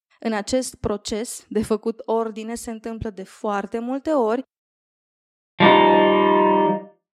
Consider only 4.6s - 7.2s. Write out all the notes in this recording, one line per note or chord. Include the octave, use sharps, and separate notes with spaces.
F3 G3 D#4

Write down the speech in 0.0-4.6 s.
În acest proces de făcut ordine se întâmplă de foarte multe ori